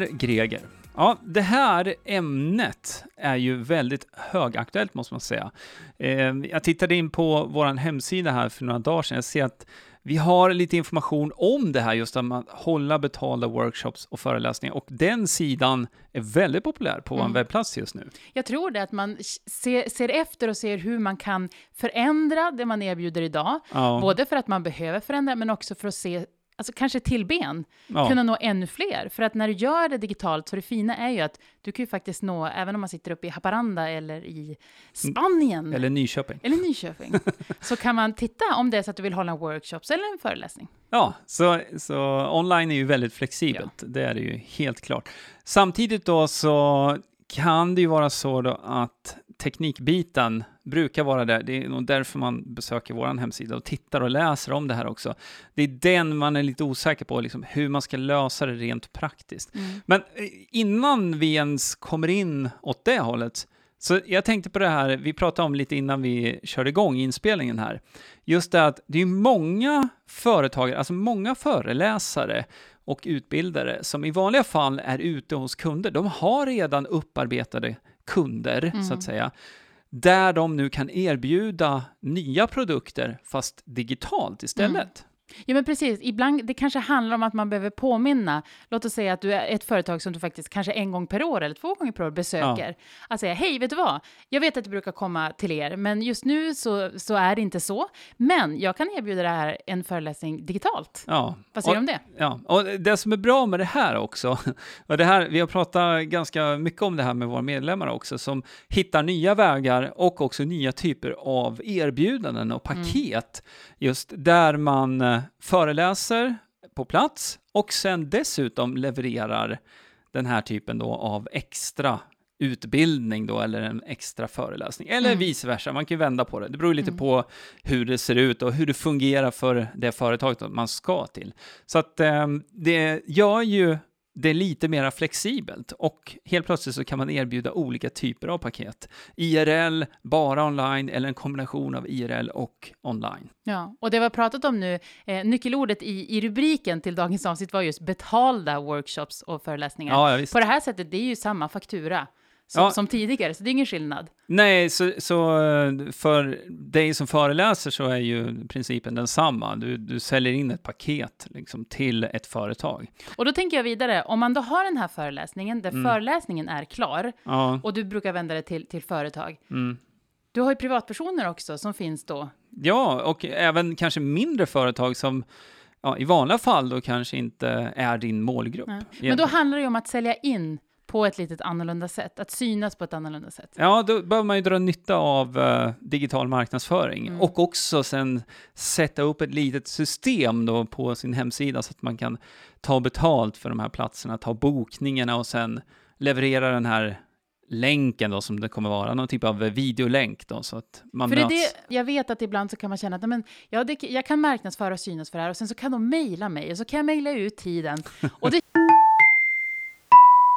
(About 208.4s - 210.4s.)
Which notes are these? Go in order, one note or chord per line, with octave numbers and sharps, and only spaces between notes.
E4
A5
C7
B5